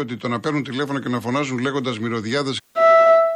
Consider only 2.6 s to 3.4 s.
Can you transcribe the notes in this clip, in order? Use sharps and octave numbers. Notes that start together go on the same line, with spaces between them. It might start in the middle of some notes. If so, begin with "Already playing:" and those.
E5